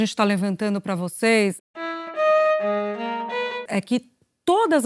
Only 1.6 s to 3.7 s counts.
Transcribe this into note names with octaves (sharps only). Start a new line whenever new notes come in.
E4
D#5
G#3
A#3
B4